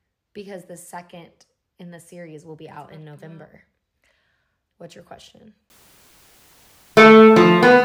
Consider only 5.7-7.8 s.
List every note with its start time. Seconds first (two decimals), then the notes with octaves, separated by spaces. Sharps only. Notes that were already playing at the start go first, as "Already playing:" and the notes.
6.97 A3
7.36 F3
7.63 B3